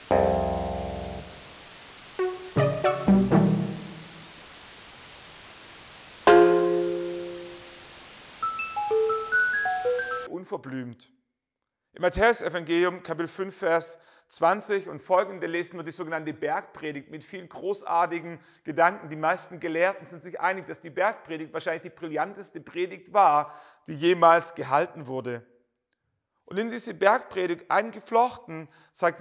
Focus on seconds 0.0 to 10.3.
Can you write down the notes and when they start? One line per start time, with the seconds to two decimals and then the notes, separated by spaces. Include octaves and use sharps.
0.11 C2 F2
2.19 F#4
2.56 A#1 C#3 D5 D#5
2.84 F#4 D5 F#5 C#6 E6
3.07 B1 B2 G3
3.31 B2 D#3 E3 F#3 G3 A3
6.27 F3 F4 G#4
8.43 E6
8.59 E7
8.76 G#5
8.91 A4
9.09 E6
9.32 F#6
9.53 G#6
9.65 F#5
9.85 B4
9.99 G6
10.11 E6